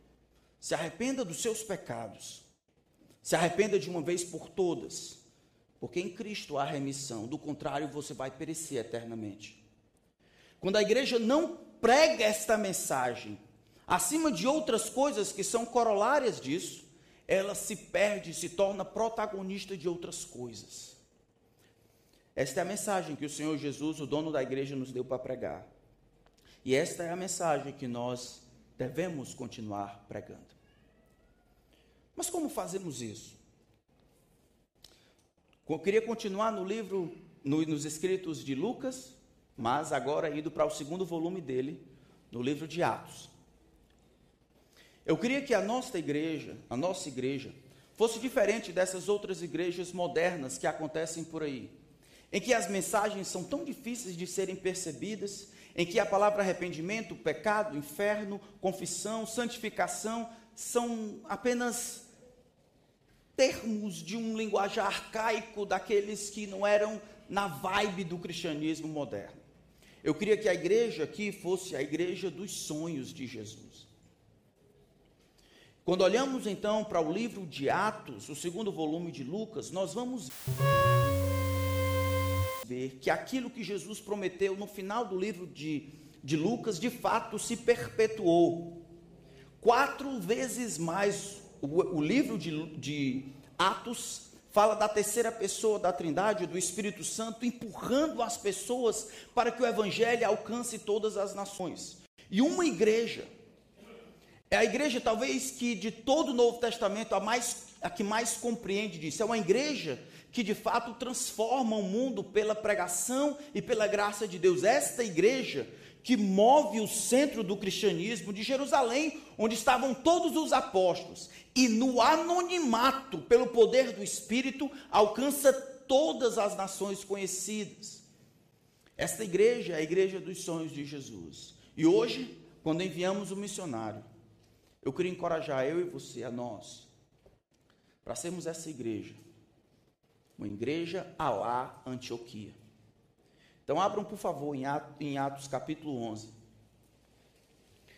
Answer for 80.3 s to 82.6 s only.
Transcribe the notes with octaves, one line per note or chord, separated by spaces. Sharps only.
C3
C#3 C#5
A#2
B2
F#2
C5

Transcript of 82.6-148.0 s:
ver que aquilo que Jesus prometeu no final do livro de, de Lucas, de fato se perpetuou. Quatro vezes mais o, o livro de, de Atos fala da terceira pessoa da Trindade, do Espírito Santo, empurrando as pessoas para que o Evangelho alcance todas as nações. E uma igreja, é a igreja talvez que de todo o Novo Testamento a, mais, a que mais compreende disso. É uma igreja que de fato transforma o mundo pela pregação e pela graça de Deus. Esta igreja que move o centro do cristianismo de Jerusalém, onde estavam todos os apóstolos, e no anonimato, pelo poder do Espírito, alcança todas as nações conhecidas. Esta igreja é a igreja dos sonhos de Jesus. E hoje, quando enviamos o missionário, eu queria encorajar eu e você, a nós, para sermos essa igreja, uma igreja alá Antioquia. Então abram, por favor, em Atos, em Atos capítulo 11.